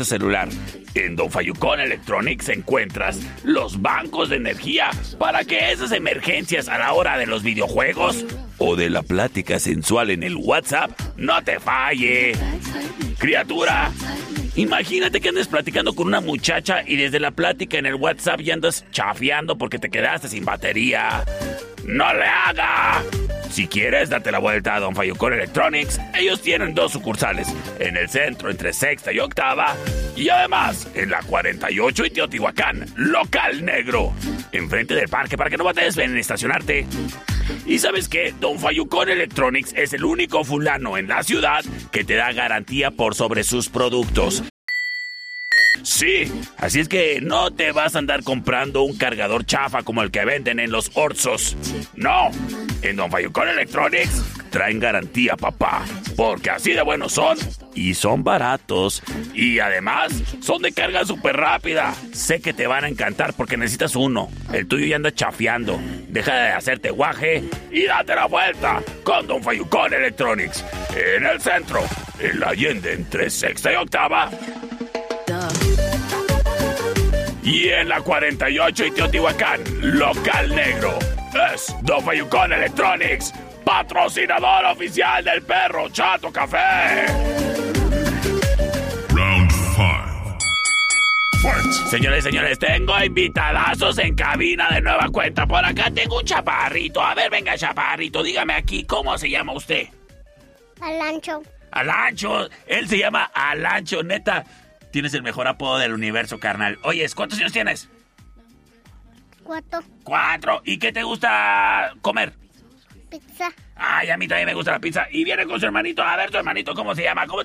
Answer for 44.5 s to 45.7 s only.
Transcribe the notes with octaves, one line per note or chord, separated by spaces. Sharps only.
B6
A#6
B6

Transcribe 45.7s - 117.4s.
Sí, así es que no te vas a andar comprando un cargador chafa como el que venden en los Orzos. No, en Don Fayucón Electronics traen garantía, papá. Porque así de buenos son y son baratos. Y además son de carga súper rápida. Sé que te van a encantar porque necesitas uno. El tuyo ya anda chafeando. Deja de hacerte guaje y date la vuelta con Don Fayucón Electronics. En el centro, en la Allende entre sexta y octava. Y en la 48 y Teotihuacán, local negro. Es Don Fayucón Electronics, patrocinador oficial del perro Chato Café. Señores, señores, tengo invitadazos en cabina de nueva cuenta. Por acá tengo un chaparrito. A ver, venga, chaparrito, dígame aquí, ¿cómo se llama usted? Alancho. Alancho. Él se llama Alancho, neta. Tienes el mejor apodo del universo, carnal. Oyes, ¿cuántos años tienes? Cuatro. Cuatro. ¿Y qué te gusta comer? Pizza. Ay, a mí también me gusta la pizza. Y viene con su hermanito. A ver, tu hermanito, ¿cómo se llama? ¿Cómo